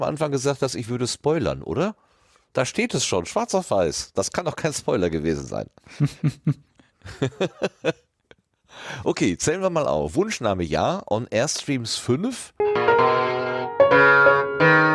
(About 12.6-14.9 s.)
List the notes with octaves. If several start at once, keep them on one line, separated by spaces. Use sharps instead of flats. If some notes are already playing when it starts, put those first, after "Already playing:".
Already playing: G#4
A#2
A#4
B2
C#5
C#3 B4
C#5
D#3 B4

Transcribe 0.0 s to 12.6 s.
Anfang gesagt hast, ich würde spoilern, oder? Da steht es schon, schwarz auf weiß. Das kann doch kein Spoiler gewesen sein. okay, zählen wir mal auf. Wunschname ja, On Air Streams 5,